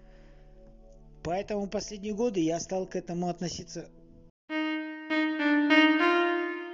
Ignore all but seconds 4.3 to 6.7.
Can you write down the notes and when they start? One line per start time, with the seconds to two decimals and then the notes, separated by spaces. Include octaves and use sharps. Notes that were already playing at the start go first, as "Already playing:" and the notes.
4.50 D#4
5.10 D#4
5.39 D4
5.70 D#4
6.00 F4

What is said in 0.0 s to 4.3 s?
Поэтому последние годы я стал к этому относиться